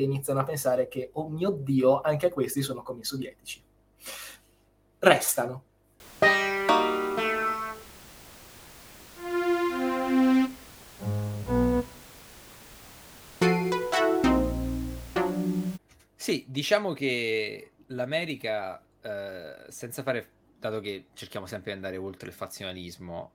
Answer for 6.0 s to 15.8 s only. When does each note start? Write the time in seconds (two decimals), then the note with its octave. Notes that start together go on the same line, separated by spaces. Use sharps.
6.22 G3 G4 D#5
6.69 A#3 D#4 F#4
7.17 A3
9.16 F4
9.68 C4
10.03 C4
11.00 G#2
11.46 B1 B3
13.41 F3 F#4 A4 C7 D7 D#7
13.72 B4
13.92 E4 F#4 A4 E5 F#5
14.23 A#1 C4 D#4
15.16 F3 F#3 D4